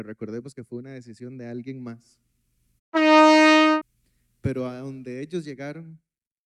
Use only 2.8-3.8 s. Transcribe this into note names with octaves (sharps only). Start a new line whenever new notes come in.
D#4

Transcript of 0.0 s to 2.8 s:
recordemos que fue una decisión de alguien más.